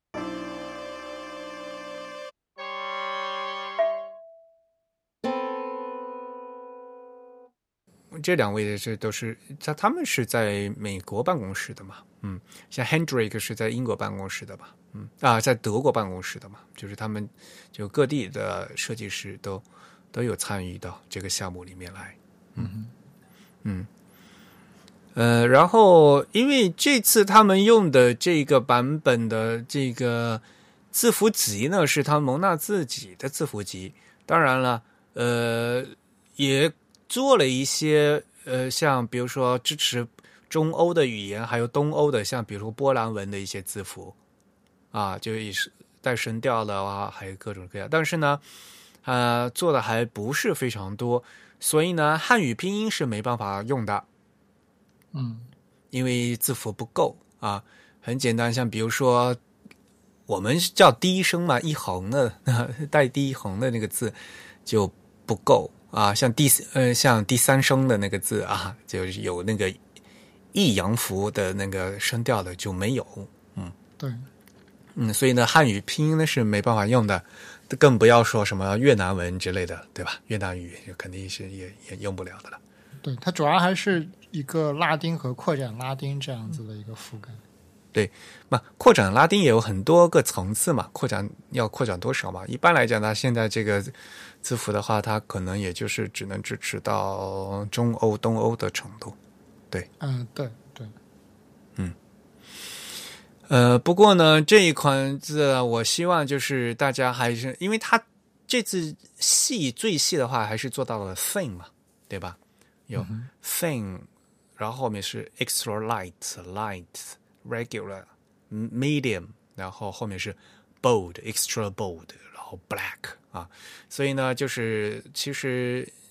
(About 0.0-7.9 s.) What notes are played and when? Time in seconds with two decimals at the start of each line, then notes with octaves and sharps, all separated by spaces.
0.14 B1 D4 E4 C5 D5
2.58 G3 C#5 C6
3.79 E5
5.24 B3 C4 A4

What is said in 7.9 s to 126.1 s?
这两位的这都是他他们是在美国办公室的嘛，嗯，像 Hendrik 是在英国办公室的吧。嗯啊，在德国办公室的嘛，就是他们就各地的设计师都都有参与到这个项目里面来。嗯嗯呃，然后因为这次他们用的这个版本的这个字符集呢，是他蒙纳自己的字符集。当然了，呃，也做了一些呃，像比如说支持中欧的语言，还有东欧的，像比如说波兰文的一些字符。啊，就也是带声调的啊，还有各种各样，但是呢，呃，做的还不是非常多，所以呢，汉语拼音是没办法用的，嗯，因为字符不够啊。很简单，像比如说，我们叫第一声嘛，一横的带第一横的那个字就不够啊。像第呃，像第三声的那个字啊，就是有那个抑扬符的那个声调的就没有，嗯，对。嗯，所以呢，汉语拼音呢是没办法用的，更不要说什么越南文之类的，对吧？越南语肯定是也也用不了的了。对，它主要还是一个拉丁和扩展拉丁这样子的一个覆盖。对，那扩展拉丁也有很多个层次嘛，扩展要扩展多少嘛？一般来讲呢，现在这个字符的话，它可能也就是只能支持到中欧、东欧的程度。对，嗯，对。呃，不过呢，这一款字，我希望就是大家还是，因为它 这次细最细的话，还是做到了 thin 嘛，对吧？有 thin，然后后面是 extra light、light、regular、medium，然后后面是 bold、extra bold，然后 black 啊，所以呢，就是其实